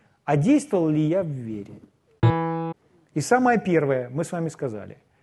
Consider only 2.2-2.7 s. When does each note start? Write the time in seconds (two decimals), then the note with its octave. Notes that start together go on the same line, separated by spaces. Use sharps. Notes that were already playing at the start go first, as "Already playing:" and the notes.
2.23 A#2 E3